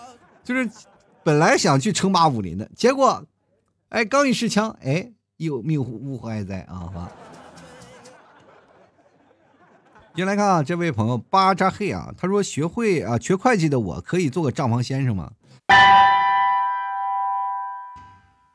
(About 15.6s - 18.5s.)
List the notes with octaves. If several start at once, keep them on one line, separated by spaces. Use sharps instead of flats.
G5 B5 A6 B6 F#7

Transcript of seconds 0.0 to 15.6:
就是本来想去称霸武林的，结果，哎，刚一试枪，哎。又命呜呼哀哉啊！好吧，进来看啊，这位朋友巴扎黑啊，他说学会啊学会计的我可以做个账房先生吗？